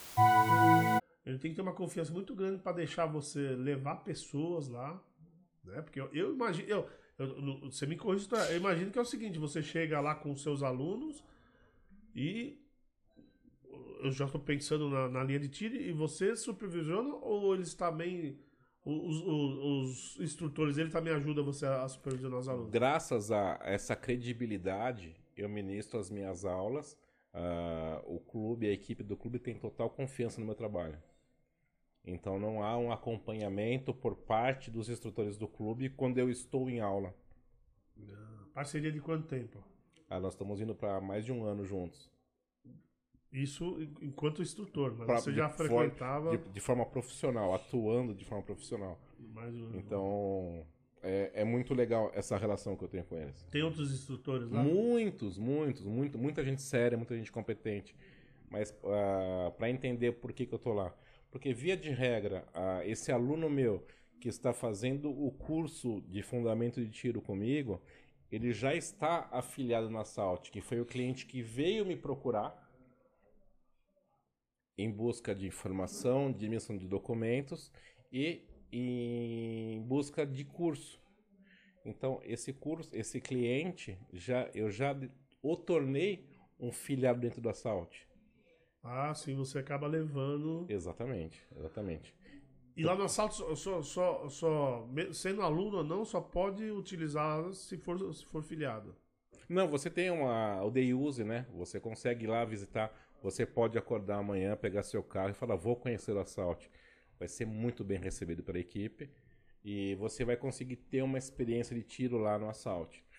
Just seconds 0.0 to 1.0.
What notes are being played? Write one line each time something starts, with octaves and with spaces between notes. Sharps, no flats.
A2 F#5 B5
E3
A2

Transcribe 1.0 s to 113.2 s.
ele tem que ter uma confiança muito grande para deixar você levar pessoas lá, né? Porque eu, eu imagino, eu, eu- você me corrige, tá? eu imagino que é o seguinte, você chega lá com seus alunos e eu já estou pensando na, na linha de tiro e você supervisiona ou eles também os, os, os instrutores ele também ajudam você a supervisionar os alunos? Graças a essa credibilidade, eu ministro as minhas aulas. Ah, o clube, a equipe do clube tem total confiança no meu trabalho. Então não há um acompanhamento por parte dos instrutores do clube quando eu estou em aula. Parceria de quanto tempo? Ah, nós estamos indo para mais de um ano juntos. Isso enquanto instrutor, mas Pra- você já de for- frequentava de, de forma profissional, atuando de forma profissional. mais um... Então é, é muito legal essa relação que eu tenho com eles. Tem outros instrutores lá? Muitos, muitos, muito, muita gente séria, muita gente competente. Mas para entender por que, que eu tô lá. Porque, via de regra, ah, esse aluno meu que está fazendo o curso de fundamento de tiro comigo, ele já está afiliado na Salt, que foi o cliente que veio me procurar em busca de informação, de emissão de documentos e em busca de curso. Então, esse curso, esse cliente, já eu já o tornei um filiado dentro da Salt. Ah, sim, você acaba levando. Exatamente, exatamente. E lá no assalto, só, só, só, sendo aluno ou não, só pode utilizar se for, se for filiado. Não, você tem uma o day use, né? Você consegue ir lá visitar. Você pode acordar amanhã, pegar seu carro e falar: "Vou conhecer o Assault". Vai ser muito bem recebido pela equipe e você vai conseguir ter uma experiência de tiro lá no Assault.